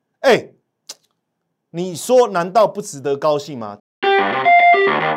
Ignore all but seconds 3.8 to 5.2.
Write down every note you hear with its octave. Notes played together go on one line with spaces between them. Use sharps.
G4
G2
C3
F5
F5
G4
D2
D#2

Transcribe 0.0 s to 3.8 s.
哎，你说难道不值得高兴吗？